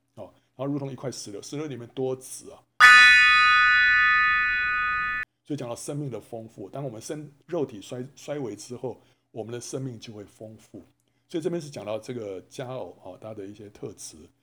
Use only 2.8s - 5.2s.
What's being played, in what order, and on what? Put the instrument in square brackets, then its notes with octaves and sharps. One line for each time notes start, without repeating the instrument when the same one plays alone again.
[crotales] D#6 F#6 A6 B6 C#7 D#7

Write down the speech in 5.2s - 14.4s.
所以讲到生命的丰富。当我们身肉体衰衰微之后，我们的生命就会丰富。所以这边是讲到这个佳偶啊，它的一些特质。